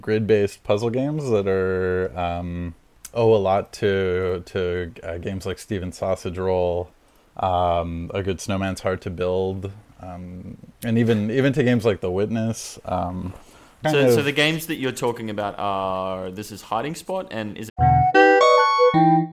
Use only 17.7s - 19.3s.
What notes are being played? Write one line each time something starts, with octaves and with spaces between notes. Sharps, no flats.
E2 B2 D3 F#5
D#4 G4 B4
D5 D#5 C#6
A5 F#6
B4
E3 D#4 E4 G5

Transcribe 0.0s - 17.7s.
grid based puzzle games that are um, owe a lot to to uh, games like Stephen's Sausage Roll. Um, a good snowman's hard to build, um, and even even to games like The Witness. Um, so, of, so the games that you're talking about are this is Hiding Spot, and is